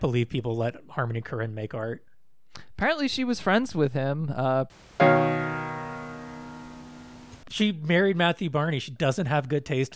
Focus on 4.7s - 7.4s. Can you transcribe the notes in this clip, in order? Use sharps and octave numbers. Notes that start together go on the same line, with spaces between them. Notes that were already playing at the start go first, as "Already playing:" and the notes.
B2 D#3 C#5 F5